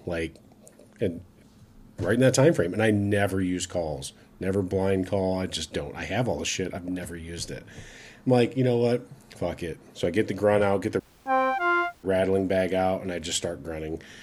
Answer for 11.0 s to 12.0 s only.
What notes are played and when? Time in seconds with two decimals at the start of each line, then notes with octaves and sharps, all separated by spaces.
11.28 C4 G5
11.59 F4 F5